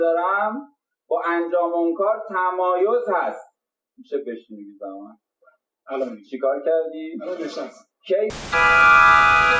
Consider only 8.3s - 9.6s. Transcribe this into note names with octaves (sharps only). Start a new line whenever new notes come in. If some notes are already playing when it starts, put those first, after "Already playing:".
B4 E5 G#5 D6 D#6 F6